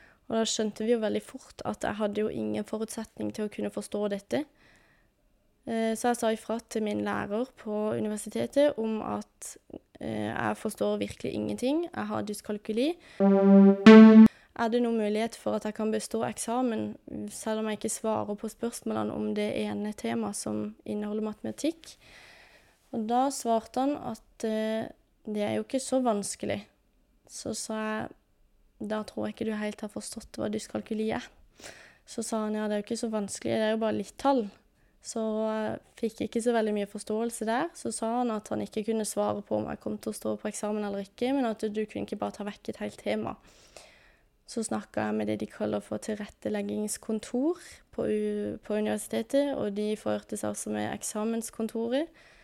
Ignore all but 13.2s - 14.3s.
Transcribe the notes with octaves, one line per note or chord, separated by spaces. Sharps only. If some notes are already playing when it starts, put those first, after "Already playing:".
Already playing: G3
A3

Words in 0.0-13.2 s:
Og da skjønte vi jo veldig fort at jeg hadde jo ingen forutsetning til å kunne forstå dette. Eh, så jeg sa ifra til min lærer på universitetet om at eh, jeg forstår virkelig ingenting, jeg har dyskalkuli.